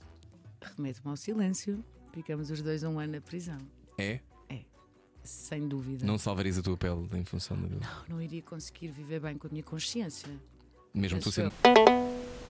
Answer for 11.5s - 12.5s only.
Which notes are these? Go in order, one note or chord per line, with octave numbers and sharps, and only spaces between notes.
B3
A3
B3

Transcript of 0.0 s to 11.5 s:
Remeto-me ao silêncio. Ficamos os dois um ano na prisão. é? Sem dúvida. Não salvarias a tua pele em função da dele. Não iria conseguir viver bem com a minha consciência. Mesmo tu sendo eu.